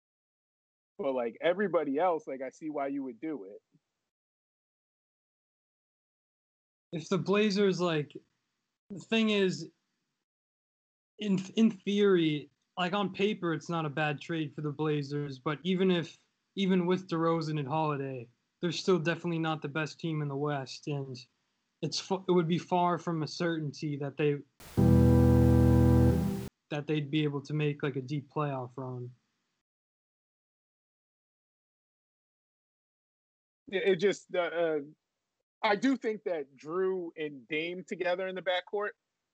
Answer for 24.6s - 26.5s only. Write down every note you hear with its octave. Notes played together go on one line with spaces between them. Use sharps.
E2 B2 G3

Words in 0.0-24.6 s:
But like everybody else, like I see why you would do it. if the Blazers like the thing is in in theory like on paper it's not a bad trade for the Blazers but even if even with DeRozan and Holiday they're still definitely not the best team in the West and it's it would be far from a certainty that they